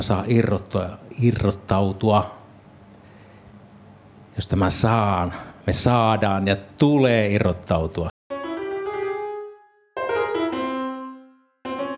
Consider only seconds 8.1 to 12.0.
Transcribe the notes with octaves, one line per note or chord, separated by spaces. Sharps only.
C#4
E4
G4
G4
G#4
G4
G#4
C5
A#4
G#4
E4
C4
C4
C#4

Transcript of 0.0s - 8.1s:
saan irrottautua. Josta mä saan, me saadaan ja tulee irrottautua.